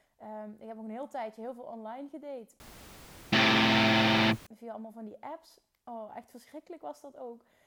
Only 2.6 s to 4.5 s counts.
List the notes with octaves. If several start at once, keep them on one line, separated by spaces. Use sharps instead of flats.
A2 C3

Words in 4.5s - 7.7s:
Via allemaal van die apps. Oh, echt verschrikkelijk was dat ook.